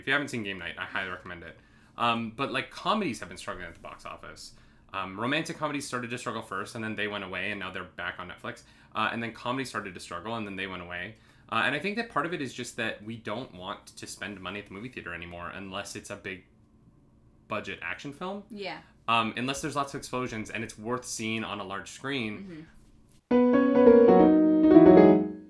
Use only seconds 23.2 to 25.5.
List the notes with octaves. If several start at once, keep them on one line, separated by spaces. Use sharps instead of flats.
B3 B4
C#4 C#5
B3 B4
A#3 A#4
F#3 F#4
D#4
D#4
F#4
E3 E4
F#3 F#4
G#3 G#4